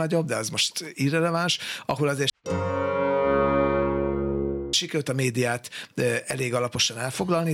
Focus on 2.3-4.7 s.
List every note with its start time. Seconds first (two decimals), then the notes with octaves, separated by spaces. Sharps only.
2.46 F#2 C#3 A#4 C5
3.24 C#2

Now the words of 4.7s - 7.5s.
sikerült a médiát elég alaposan elfoglalni,